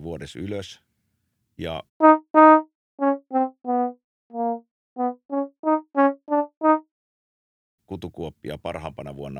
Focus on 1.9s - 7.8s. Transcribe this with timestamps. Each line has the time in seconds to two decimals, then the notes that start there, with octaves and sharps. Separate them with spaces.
2.02 D#4
2.35 D#4
3.01 C#4
3.33 C4
3.66 B3
4.33 A#3
4.98 B3
5.31 C#4
5.64 D#4
5.96 C#4
6.30 D4
6.63 D#4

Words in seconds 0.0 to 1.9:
vuodessa ylös. Ja